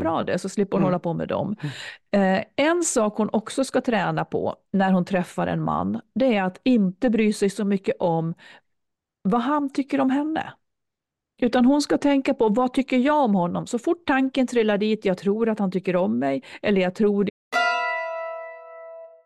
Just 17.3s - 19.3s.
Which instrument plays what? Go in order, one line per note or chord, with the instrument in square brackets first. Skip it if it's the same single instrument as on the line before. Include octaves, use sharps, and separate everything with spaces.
[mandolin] B4 E5 F5